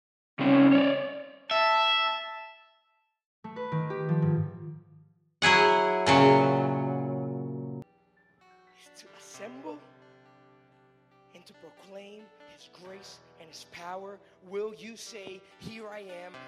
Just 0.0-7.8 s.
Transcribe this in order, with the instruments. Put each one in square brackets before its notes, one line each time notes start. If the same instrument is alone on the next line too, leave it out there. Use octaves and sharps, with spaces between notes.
[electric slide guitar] C#3 G3 C4 [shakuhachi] C#4
[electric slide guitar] C#5 D5
[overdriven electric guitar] E5 [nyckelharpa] A5
[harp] A3
B4
D#3
G4
F3
G#2
[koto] F#3 E4 G#4 F#5
A#2 C#3 F#3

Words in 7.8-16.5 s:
is to assemble to proclaim His grace and His power? Will you say, Here I am?